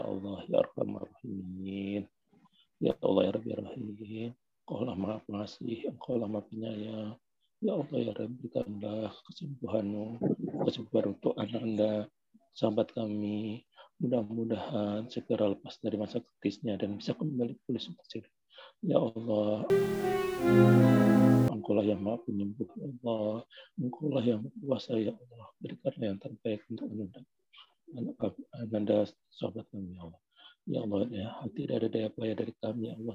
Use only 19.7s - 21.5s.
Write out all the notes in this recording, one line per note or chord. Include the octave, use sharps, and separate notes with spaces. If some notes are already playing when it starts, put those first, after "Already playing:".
Already playing: C3 F3 G#3 G4
F#4
B2 G#3 C4 F4
E4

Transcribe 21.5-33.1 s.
Engkau lah yang maha penyembuh. Ya Allah, Engkau lah yang kuasa. Ya Allah, berikanlah yang terbaik untuk Anda. Anak Anda, sahabat kami, ya Allah. Ya Allah, ya, tidak ada daya upaya dari kami, ya Allah,